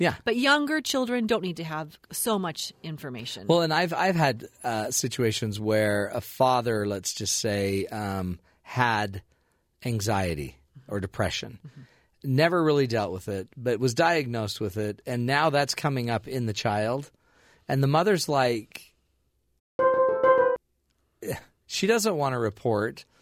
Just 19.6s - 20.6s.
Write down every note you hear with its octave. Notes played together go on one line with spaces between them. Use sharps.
C5
C5
A4
C5
B4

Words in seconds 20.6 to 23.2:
eh, she doesn't want to report